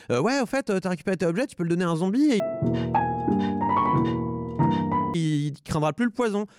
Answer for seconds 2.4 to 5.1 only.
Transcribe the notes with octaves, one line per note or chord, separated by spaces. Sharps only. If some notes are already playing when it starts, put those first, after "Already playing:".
Already playing: E5
E2 B2 A#3
G#5
G2 G3 A#3
A#5
B5
C#6
B5
E2 B2 A#3
G2 E3 A#3 A#5
B5